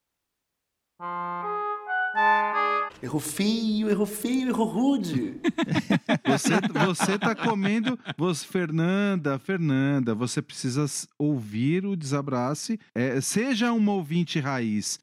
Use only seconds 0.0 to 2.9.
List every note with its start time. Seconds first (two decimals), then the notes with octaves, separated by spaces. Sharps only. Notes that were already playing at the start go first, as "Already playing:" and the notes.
1.01 F3
1.43 G#4
1.88 F#5
2.16 G#3 A5
2.54 D4 G#4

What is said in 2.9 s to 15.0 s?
Errou feio, errou feio, errou rude. Você, você tá comendo. Você, Fernanda, Fernanda, você precisa ouvir o desabrace. É, seja uma ouvinte raiz.